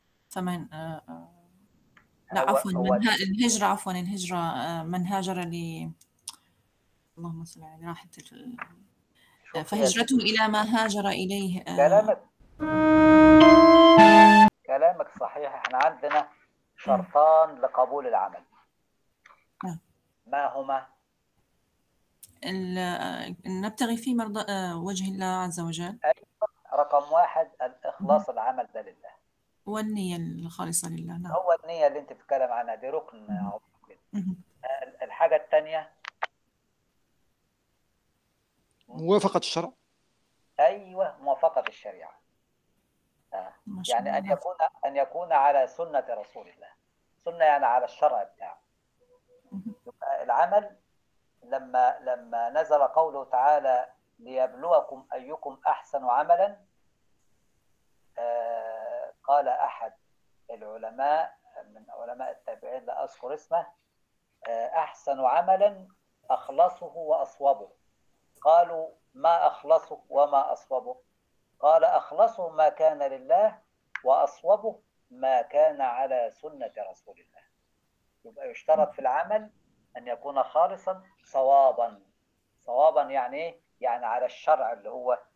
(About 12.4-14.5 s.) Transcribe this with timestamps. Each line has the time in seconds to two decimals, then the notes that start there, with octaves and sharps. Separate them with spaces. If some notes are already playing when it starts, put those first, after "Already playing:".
12.64 D#4
13.41 E4 C6
13.98 G#3 A5